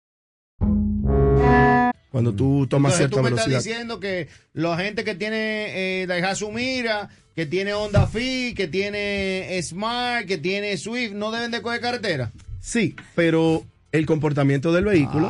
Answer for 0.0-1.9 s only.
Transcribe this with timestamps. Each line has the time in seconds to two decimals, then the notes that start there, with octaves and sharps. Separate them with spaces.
0.61 G#1 E2 G#3
1.01 C2 C#3
1.38 B3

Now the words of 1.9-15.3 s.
Cuando tú tomas cierta velocidad. Tú me estás diciendo que la gente que tiene eh, Daihatsu Mira, que tiene Honda Fit, que tiene Smart, que tiene Swift, no deben de coger carretera. Sí, pero el comportamiento del vehículo.